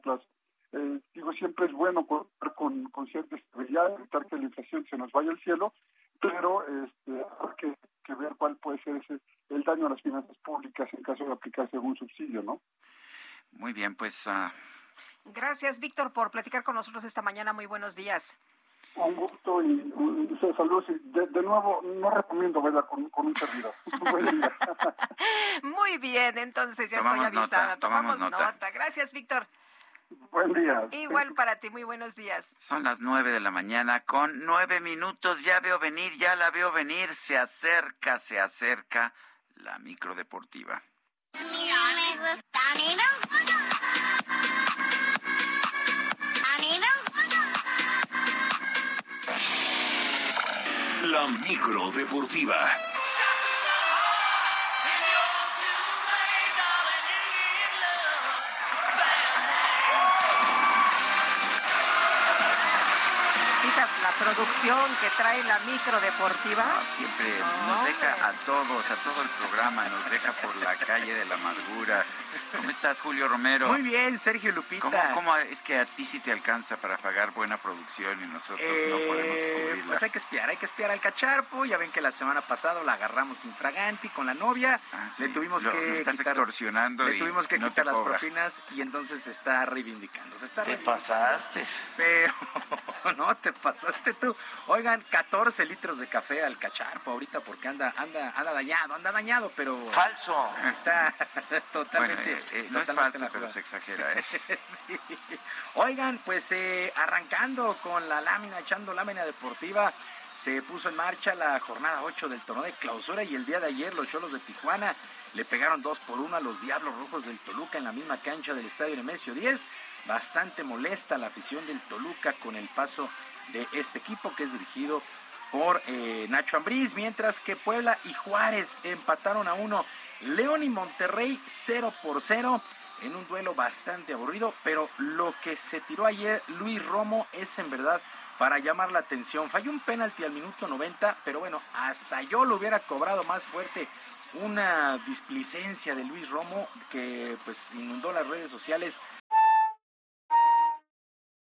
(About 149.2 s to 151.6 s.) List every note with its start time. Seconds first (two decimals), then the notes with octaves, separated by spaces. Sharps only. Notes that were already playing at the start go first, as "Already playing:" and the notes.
149.32 A5
150.31 A#5